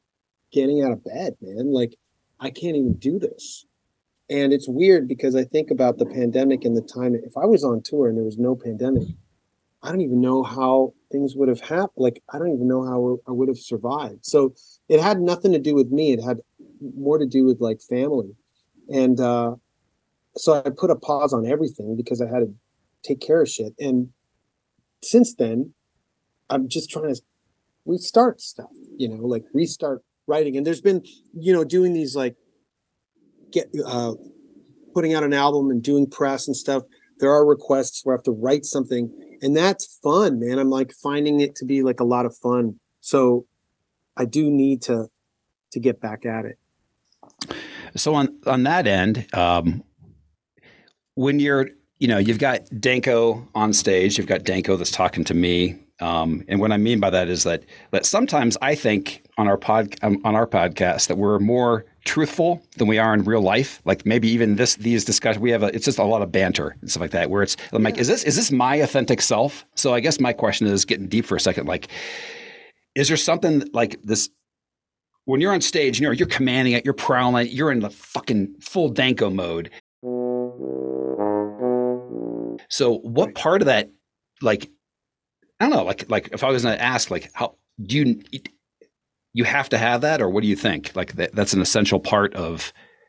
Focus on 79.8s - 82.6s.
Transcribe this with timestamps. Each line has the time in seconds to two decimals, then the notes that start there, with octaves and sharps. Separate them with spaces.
80.04 B2
80.59 C2
81.17 G#2
81.60 B2
82.09 A#1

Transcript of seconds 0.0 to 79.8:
getting out of bed, man. Like I can't even do this. And it's weird because I think about the pandemic and the time. If I was on tour and there was no pandemic, I don't even know how things would have happened. Like I don't even know how I would have survived. So it had nothing to do with me. It had more to do with like family. And uh, so I put a pause on everything because I had to take care of shit. And since then, I'm just trying to restart stuff, you know, like restart writing. And there's been, you know, doing these like get uh putting out an album and doing press and stuff, there are requests where I have to write something, and that's fun, man. I'm like finding it to be like a lot of fun. So I do need to to get back at it. So on on that end, um, when you're you know you've got Danko on stage, you've got Danko that's talking to me, um, and what I mean by that is that that sometimes I think on our pod um, on our podcast that we're more truthful than we are in real life. Like maybe even this these discussions we have a, it's just a lot of banter and stuff like that. Where it's I'm like, is this is this my authentic self? So I guess my question is getting deep for a second. Like, is there something like this? When you're on stage, you know you're commanding it, you're prowling, you're in the fucking full Danko mode.